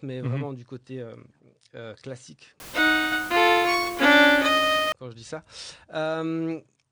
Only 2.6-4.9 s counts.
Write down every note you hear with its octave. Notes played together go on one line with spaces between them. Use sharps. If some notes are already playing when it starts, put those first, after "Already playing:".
D#4 F#5
F4 A4
C#6
C#4 D4
D#5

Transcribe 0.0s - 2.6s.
mais Mhm. vraiment du côté euh, classique